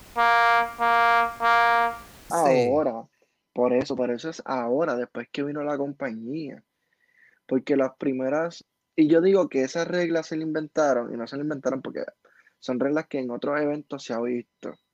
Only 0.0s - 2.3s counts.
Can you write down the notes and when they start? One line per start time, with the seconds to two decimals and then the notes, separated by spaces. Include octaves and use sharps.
0.18 A#3
0.81 A#3
1.43 A#3